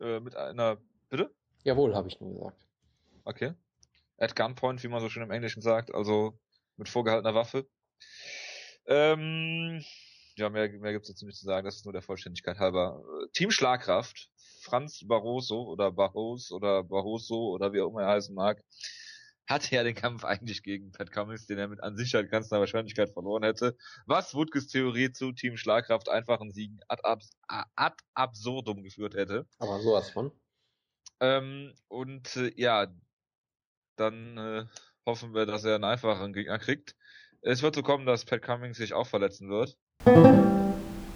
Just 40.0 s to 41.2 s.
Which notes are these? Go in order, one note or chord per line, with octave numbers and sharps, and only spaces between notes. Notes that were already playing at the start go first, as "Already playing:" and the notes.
B3
E3
C4
G3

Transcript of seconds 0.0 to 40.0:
Äh, mit einer, bitte? Jawohl, habe ich nur gesagt. Okay. At Gunpoint, wie man so schön im Englischen sagt, also mit vorgehaltener Waffe. Ähm, ja, mehr, mehr gibt's dazu nicht zu sagen, das ist nur der Vollständigkeit halber. Team Schlagkraft, Franz Barroso oder Barros oder Barroso oder wie auch immer er heißen mag, hatte ja den Kampf eigentlich gegen Pat Cummings, den er mit an Sicherheit ganzer Wahrscheinlichkeit verloren hätte. Was Woodkes Theorie zu Team Schlagkraft einfachen Siegen ad, abs ad absurdum geführt hätte. Aber sowas von. Ähm, und äh, ja, dann äh, hoffen wir, dass er einen einfachen Gegner kriegt. Es wird so kommen, dass Pat Cummings sich auch verletzen wird